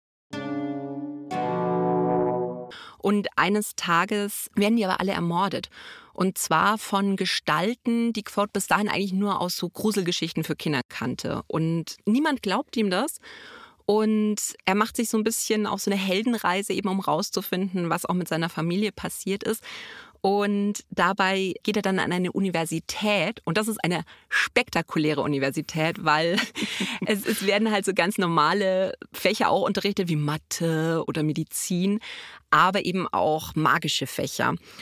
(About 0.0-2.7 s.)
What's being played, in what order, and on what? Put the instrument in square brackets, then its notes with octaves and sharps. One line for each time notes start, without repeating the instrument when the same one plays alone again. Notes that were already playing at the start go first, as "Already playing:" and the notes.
[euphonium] C#3 [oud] D4
[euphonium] B2 [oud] D3 F3 F#4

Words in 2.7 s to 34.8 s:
und eines Tages werden die aber alle ermordet. Und zwar von Gestalten, die Quote bis dahin eigentlich nur aus so Gruselgeschichten für Kinder kannte. Und niemand glaubt ihm das. Und er macht sich so ein bisschen auf so eine Heldenreise, eben um rauszufinden, was auch mit seiner Familie passiert ist. Und dabei geht er dann an eine Universität und das ist eine spektakuläre Universität, weil es, es werden halt so ganz normale Fächer auch unterrichtet wie Mathe oder Medizin, aber eben auch magische Fächer.